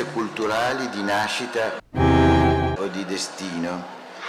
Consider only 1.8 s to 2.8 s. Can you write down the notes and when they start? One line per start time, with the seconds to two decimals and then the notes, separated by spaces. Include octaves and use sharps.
1.95 E2 C3 D#3 G4 G5 G#5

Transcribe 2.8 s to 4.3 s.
o di destino,